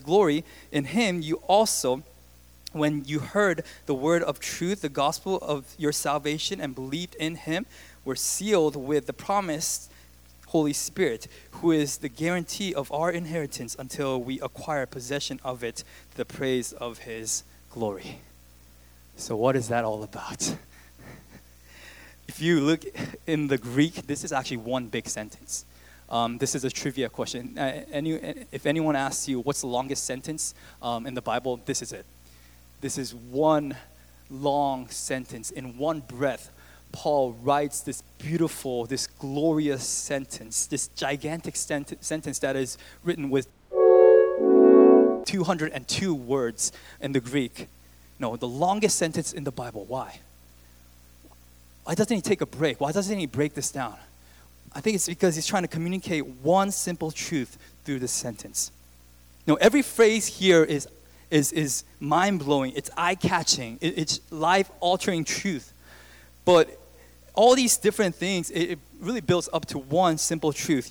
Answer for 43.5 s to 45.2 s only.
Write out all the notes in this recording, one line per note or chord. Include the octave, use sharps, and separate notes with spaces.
F#4 A4 C5 C#5
A3 B3 C#4 E4 F#4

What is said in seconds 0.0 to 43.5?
glory. In him you also when you heard the word of truth, the gospel of your salvation, and believed in him, were sealed with the promise Holy Spirit, who is the guarantee of our inheritance until we acquire possession of it the praise of His glory. So, what is that all about? if you look in the Greek, this is actually one big sentence. Um, this is a trivia question. Uh, any, if anyone asks you what's the longest sentence um, in the Bible, this is it. This is one long sentence in one breath Paul writes this beautiful, this glorious sentence, this gigantic sent- sentence that is written with